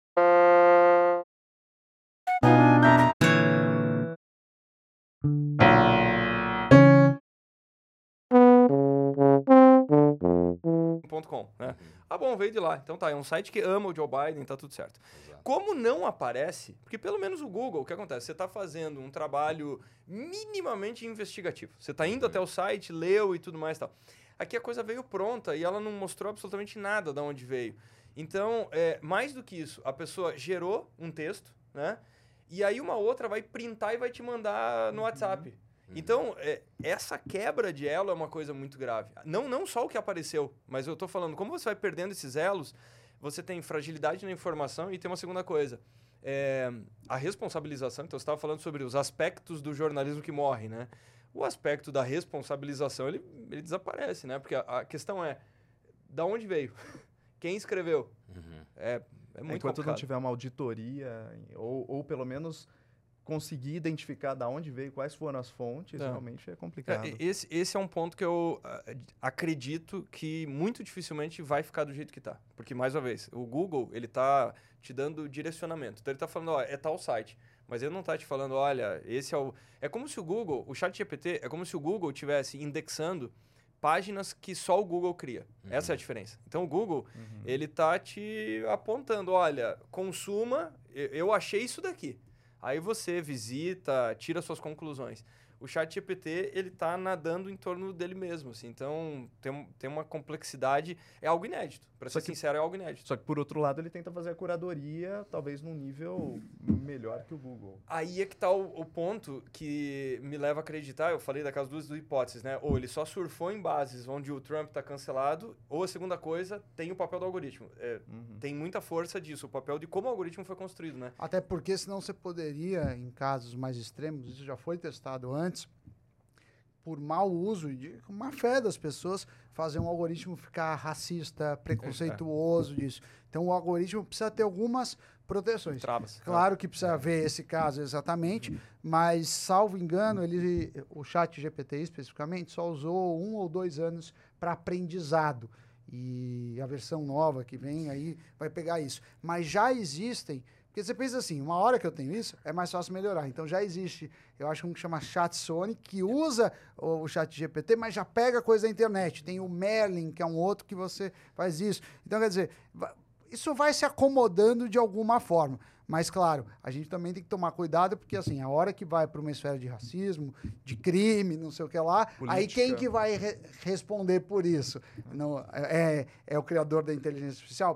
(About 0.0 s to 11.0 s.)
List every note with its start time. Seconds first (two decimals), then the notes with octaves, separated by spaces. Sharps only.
0.17 F3
2.27 F#5
2.43 B2 B3 D#4 F4 G#5
2.57 D4
2.83 F2 E5 A#5 G6
2.98 A#5
3.21 A#2 D3 E3 C#5
5.24 D3
5.59 B1 A#2
6.71 C#3 E3 C#4
8.32 B3
8.69 C#3
9.16 C#3
9.49 C4
9.90 D3
10.22 F2
10.65 E3